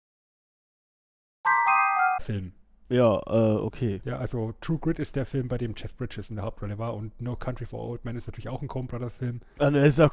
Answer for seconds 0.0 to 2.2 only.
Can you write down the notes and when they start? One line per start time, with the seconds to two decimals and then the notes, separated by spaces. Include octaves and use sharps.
1.45 A5 A#5 C6 D6 G6 B6
1.66 G5 D6 D#6 C7 D#7
1.96 F#5 F6